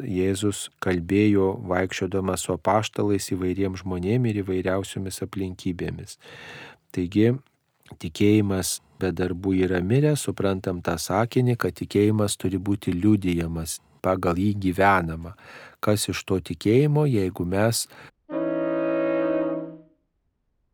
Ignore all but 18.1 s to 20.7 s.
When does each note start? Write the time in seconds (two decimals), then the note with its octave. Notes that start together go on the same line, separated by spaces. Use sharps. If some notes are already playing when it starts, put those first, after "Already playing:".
18.30 E3 C#4 D#4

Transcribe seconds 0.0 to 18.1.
Jėzus kalbėjo vaikščiodamas su apaštalais įvairiems žmonėms ir įvairiausiomis aplinkybėmis. Taigi, tikėjimas be darbų yra miręs, suprantam tą sakinį, kad tikėjimas turi būti liudijamas, pagal jį gyvenama. Kas iš to tikėjimo, jeigu mes